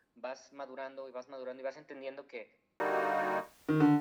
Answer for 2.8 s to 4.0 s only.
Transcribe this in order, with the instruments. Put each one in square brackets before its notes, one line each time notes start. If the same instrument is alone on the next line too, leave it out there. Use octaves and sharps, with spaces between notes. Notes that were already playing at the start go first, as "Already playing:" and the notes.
Already playing: [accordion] D3 G3 A#3 D#4 F#4
[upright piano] D#3
D3